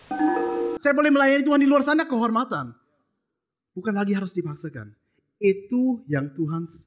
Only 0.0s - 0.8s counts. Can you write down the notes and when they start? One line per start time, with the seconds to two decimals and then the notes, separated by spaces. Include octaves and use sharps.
0.11 C#4
0.19 D#4
0.28 F4
0.36 A#4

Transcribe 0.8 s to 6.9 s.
Saya boleh melayani Tuhan di luar sana kehormatan. Bukan lagi harus dipaksakan. Itu yang Tuhan